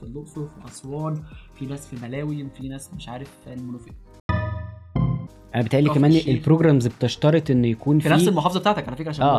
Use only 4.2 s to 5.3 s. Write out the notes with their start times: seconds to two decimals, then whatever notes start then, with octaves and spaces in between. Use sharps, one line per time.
4.29 F2 A2 D#5 B5 D#6 A6
4.95 A#1 A2 C3 E3 F3 C6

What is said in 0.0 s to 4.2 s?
في الأقصر في أسوان في ناس في ملاوي في ناس مش عارف في المنوفية